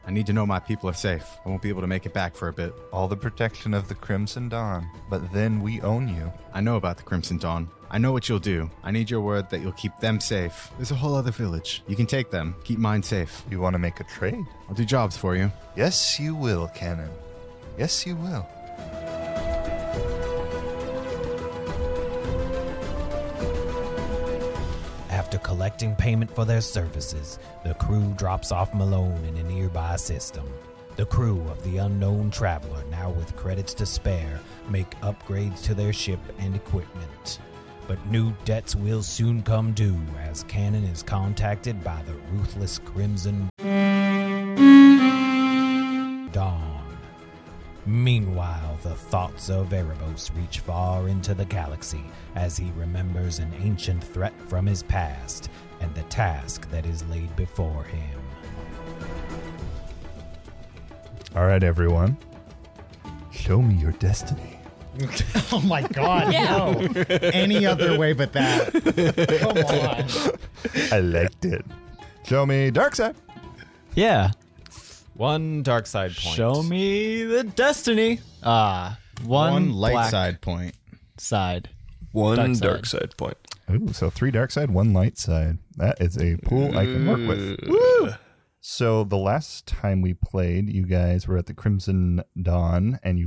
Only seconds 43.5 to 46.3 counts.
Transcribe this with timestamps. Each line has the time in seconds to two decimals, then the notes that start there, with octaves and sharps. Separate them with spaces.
43.63 G3
44.58 C#4
45.02 C4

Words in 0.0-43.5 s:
I need to know my people are safe. I won't be able to make it back for a bit. All the protection of the Crimson Dawn, but then we own you. I know about the Crimson Dawn. I know what you'll do. I need your word that you'll keep them safe. There's a whole other village. You can take them. Keep mine safe. You want to make a trade? I'll do jobs for you. Yes, you will, Cannon. Yes, you will. Collecting payment for their services, the crew drops off Malone in a nearby system. The crew of the unknown traveler, now with credits to spare, make upgrades to their ship and equipment. But new debts will soon come due as Cannon is contacted by the ruthless Crimson